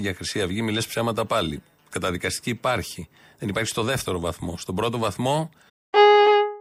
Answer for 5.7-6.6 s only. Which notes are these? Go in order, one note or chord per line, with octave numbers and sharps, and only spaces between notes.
G#4